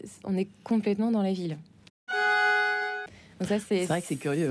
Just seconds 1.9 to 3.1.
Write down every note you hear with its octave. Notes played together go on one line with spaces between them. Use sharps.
G#4 F#5